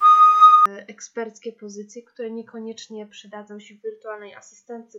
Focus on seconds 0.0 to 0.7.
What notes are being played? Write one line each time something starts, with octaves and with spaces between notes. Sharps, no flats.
D#6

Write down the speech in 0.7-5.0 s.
eksperckie pozycje, które niekoniecznie przydadzą się wirtualnej asystentce.